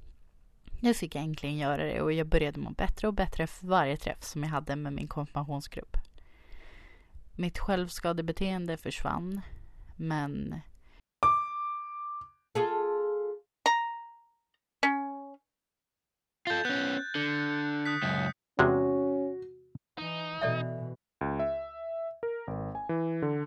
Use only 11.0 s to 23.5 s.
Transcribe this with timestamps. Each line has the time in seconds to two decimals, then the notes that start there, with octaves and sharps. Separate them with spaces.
11.23 D6
12.55 F4 G#4 A4
13.66 A#5
14.83 C#4
16.47 F4 A4 G6 A6
16.65 B3 C#4 F#6
17.15 D3 C#7
17.85 D#6 F#6 B6
18.02 C#2 F#2
18.59 E2 C3 G#3 C#4 F#4
19.98 E3 D#4
20.42 B2 E3 A4 D5 E5
21.21 C#2
21.39 E5
22.23 A#4
22.47 G#1
22.75 G#5
22.89 E3
23.22 D3